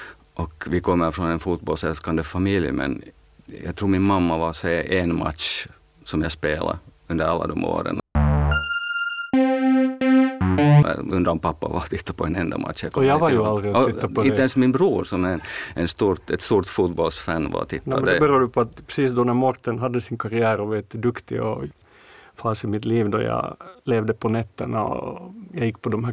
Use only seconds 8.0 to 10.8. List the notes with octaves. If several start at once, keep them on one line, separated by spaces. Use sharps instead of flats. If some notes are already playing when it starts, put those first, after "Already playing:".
D2
F6
C4
C4
F#2
D3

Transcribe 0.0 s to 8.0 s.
och vi kommer från en fotbollsälskande familj men jag tror min mamma var säga en match som jag spelade under alla de åren.